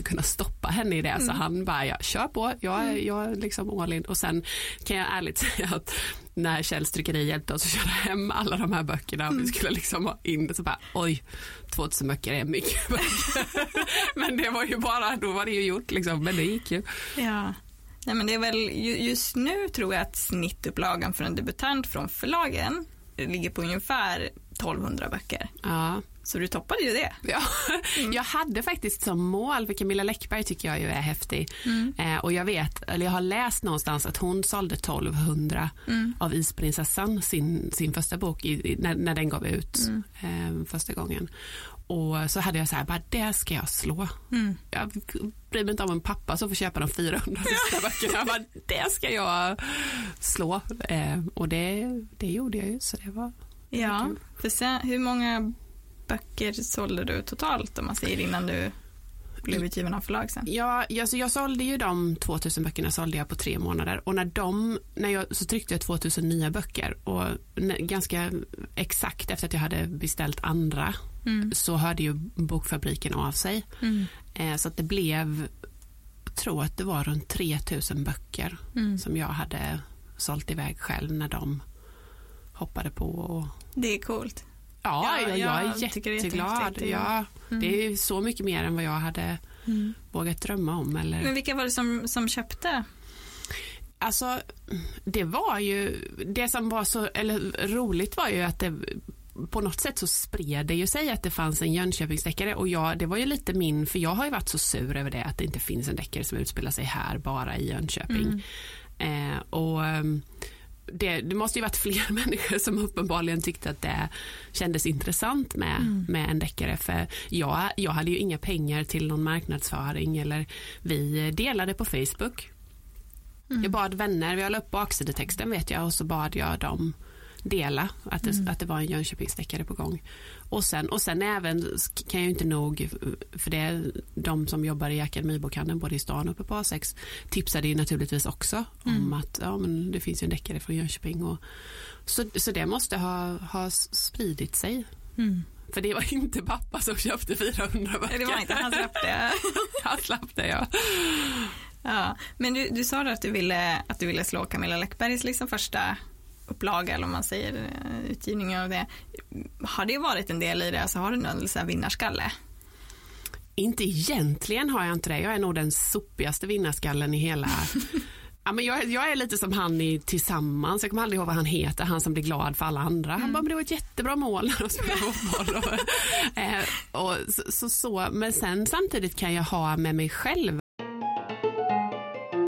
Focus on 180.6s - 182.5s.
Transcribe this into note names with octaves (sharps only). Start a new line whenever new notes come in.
A#3
G#5
G2
A3
A4
F#5
G#3
D5
C5
F3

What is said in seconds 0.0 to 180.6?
kunna stoppa henne i det. Så han bara, ja, kör på, jag, är- jag är liksom all in. Och sen kan jag ärligt säga att när Kjells tryckeri hjälpte oss att köra hem alla de här böckerna och vi skulle liksom ha in det så bara, oj, 2000 böcker är mycket böcker. Men det var ju bara, då var det ju gjort liksom, men det gick ju. Ja. Nej, men det är väl, ju- just nu tror jag att snittupplagan för en debutant från förlagen ligger på ungefär 1200 böcker. Ja. Så du toppade ju det. Ja, jag hade faktiskt som mål, för Camilla Läckberg tycker jag ju är häftig. Mm. Eh, och jag vet, eller jag har läst någonstans att hon sålde 1200 Mm. av Isprinsessan, sin, sin första bok, i, i, när, när den gav ut Mm. eh, första gången. Och så hade jag så här, bara det ska jag slå. Mm. Jag bryr mig inte om en pappa som får köpa de 400 sista böckerna. Jag bara, det ska jag slå. Eh, och det, det gjorde jag ju, så det var Ja, för sen, hur många böcker sålde du totalt om man säger innan du blev utgiven av förlag sen? Ja, alltså jag sålde ju de 2000 böckerna sålde jag på tre månader och när de, när jag, så tryckte jag 2000 nya böcker och ganska exakt efter att jag hade beställt andra Mm. så hörde ju bokfabriken av sig. Mm. Eh, så att det blev, jag tror att det var runt 3000 böcker Mm. som jag hade sålt iväg själv när de hoppade på. Och, Det är coolt. ja, Ja, jag, jag är tycker det är jätteglad. Ja, Mm. Det är ju så mycket mer än vad jag hade vågat drömma om. Eller... Men vilka var det som, som köpte? Alltså, det var ju, det som var så, eller roligt var ju att det på något sätt så spred det ju sig att det fanns en Jönköpingsdeckare och jag, det var ju lite min, för jag har ju varit så sur över det att det inte finns en deckare som utspelar sig här bara i Jönköping. Mm. Eh, och ehm, det, det, måste ju varit fler människor som uppenbarligen tyckte att det kändes intressant med, mm. med en deckare. För jag, jag hade ju inga pengar till någon marknadsföring eller vi delade på Facebook. Mm. Jag bad vänner, vi la upp baksidetexten vet jag och så bad jag dem dela att det, mm. att det var en Jönköpingsdeckare på gång. Och sen, och sen även kan jag inte nog, för det är de som jobbar i Akademibokhandeln både i stan och uppe på A6 tipsade ju naturligtvis också mm. om att ja, men det finns ju en deckare från Jönköping. Och, så, så det måste ha, ha spridit sig. Mm. För det var inte pappa som köpte 400 böcker. Det var inte, han släppte. han släppte ja. Ja, men du, du sa att du ville, att du ville slå Camilla Läckbergs liksom första upplaga eller om man säger eh, utgivning av det. Har det varit en del i det? Alltså har du någon så här vinnarskalle? Inte egentligen har jag inte det. Jag är nog den sopigaste vinnarskallen i hela Ja, men jag, jag, är lite som han i Tillsammans, jag kommer aldrig ihåg vad han heter, han som blir glad för alla andra. Han mm. bara, men det var ett jättebra mål när de spelade fotboll. och, eh, och så, så, så, men sen samtidigt kan jag ha med mig själv